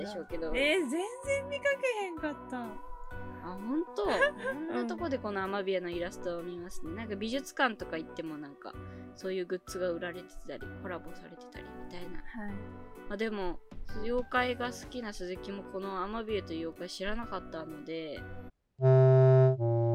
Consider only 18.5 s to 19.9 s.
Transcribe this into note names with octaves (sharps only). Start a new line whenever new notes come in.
C3
A#2